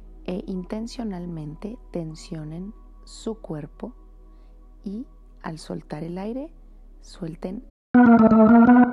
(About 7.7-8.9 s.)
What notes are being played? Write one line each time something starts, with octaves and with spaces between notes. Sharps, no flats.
B3
A#3
A3
A3
A#3
B3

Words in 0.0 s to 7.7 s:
e intencionalmente tensionen su cuerpo y al soltar el aire, suelten